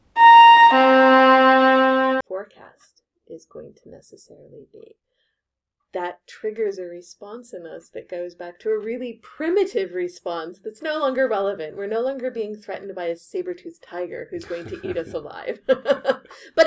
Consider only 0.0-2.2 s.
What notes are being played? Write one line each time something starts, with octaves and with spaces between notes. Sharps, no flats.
A#5
C4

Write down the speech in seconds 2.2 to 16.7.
forecast is going to necessarily be that triggers a response in us that goes back to a really primitive response that's no longer relevant. We're no longer being threatened by a saber-toothed tiger who's going to eat us alive. but